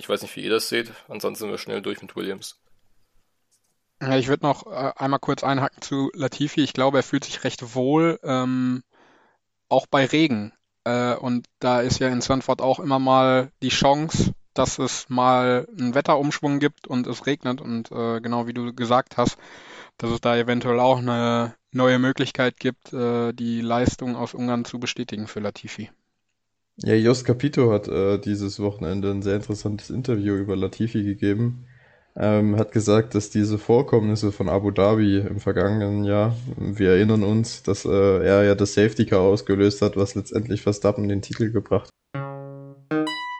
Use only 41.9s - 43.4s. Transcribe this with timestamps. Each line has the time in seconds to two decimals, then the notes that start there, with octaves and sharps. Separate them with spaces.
42.14 C#3
42.91 D#3
43.07 B5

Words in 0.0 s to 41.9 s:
Ich weiß nicht, wie ihr das seht. Ansonsten sind wir schnell durch mit Williams. Ja, ich würde noch äh, einmal kurz einhaken zu Latifi. Ich glaube, er fühlt sich recht wohl, ähm, auch bei Regen. Äh, und da ist ja in Sanford auch immer mal die Chance, dass es mal einen Wetterumschwung gibt und es regnet. Und äh, genau wie du gesagt hast, dass es da eventuell auch eine neue Möglichkeit gibt, äh, die Leistung aus Ungarn zu bestätigen für Latifi. Ja, Jos Capito hat äh, dieses Wochenende ein sehr interessantes Interview über Latifi gegeben. Ähm, hat gesagt, dass diese Vorkommnisse von Abu Dhabi im vergangenen Jahr, wir erinnern uns, dass äh, er ja das Safety Car ausgelöst hat, was letztendlich Verstappen den Titel gebracht